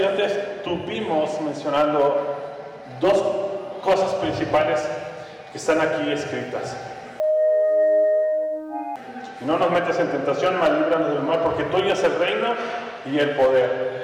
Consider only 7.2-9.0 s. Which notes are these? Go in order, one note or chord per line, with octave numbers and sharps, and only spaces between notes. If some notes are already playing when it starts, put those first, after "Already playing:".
Already playing: D#5
B4
G#4
D#4
G#4
B4
D#4
D#4
D4 F5 G#5